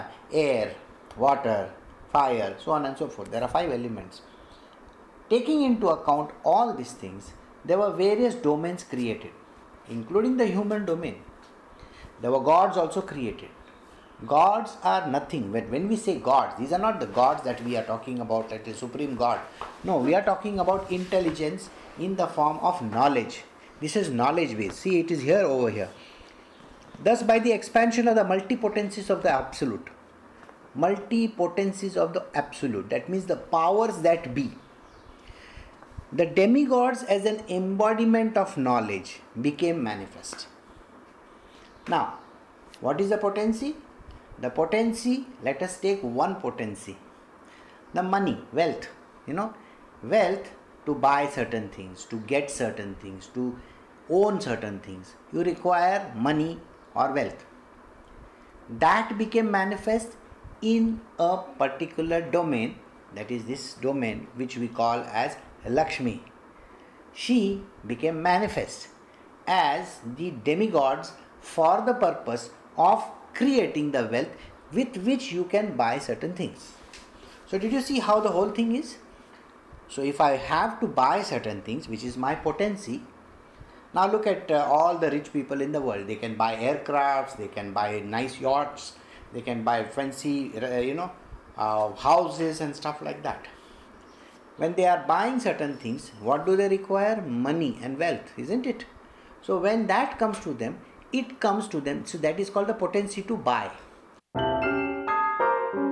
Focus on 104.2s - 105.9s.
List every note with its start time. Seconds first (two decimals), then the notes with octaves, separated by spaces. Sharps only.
104.35 D#1 C2 E5 A5 G6 F#7
104.62 C#4 G4 F6 C7 E7
105.07 A5 D#6 G#6 C7
105.39 A#4 C5 A#5 D6 F6
105.73 G3 C#4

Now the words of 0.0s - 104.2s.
air, water, fire, so on and so forth. There are five elements. Taking into account all these things, there were various domains created, including the human domain. There were gods also created. Gods are nothing. When, when we say gods, these are not the gods that we are talking about, like the supreme God. No, we are talking about intelligence in the form of knowledge. This is knowledge base. See, it is here over here. Thus, by the expansion of the multipotencies of the absolute, multipotencies of the absolute, that means the powers that be, the demigods as an embodiment of knowledge became manifest. Now, what is the potency? The potency, let us take one potency the money, wealth. You know, wealth to buy certain things, to get certain things, to own certain things. You require money or wealth. That became manifest in a particular domain, that is, this domain which we call as Lakshmi. She became manifest as the demigods for the purpose of creating the wealth with which you can buy certain things. So, did you see how the whole thing is? So, if I have to buy certain things, which is my potency, Now look at uh, all the rich people in the world. They can buy aircrafts, they can buy nice yachts, they can buy fancy, uh, you know, uh, houses and stuff like that. When they are buying certain things, what do they require? Money and wealth, isn't it? So when that comes to them, it comes to them. So that is called the potency to buy.